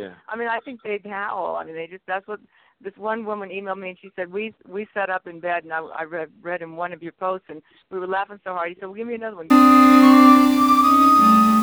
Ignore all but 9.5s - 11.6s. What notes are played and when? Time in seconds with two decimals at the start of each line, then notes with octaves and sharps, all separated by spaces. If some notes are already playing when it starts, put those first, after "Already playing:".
Already playing: C4 D4 D#6
10.02 C#6
10.13 D6
10.82 C#4 D#4 D#6
11.18 G3 A3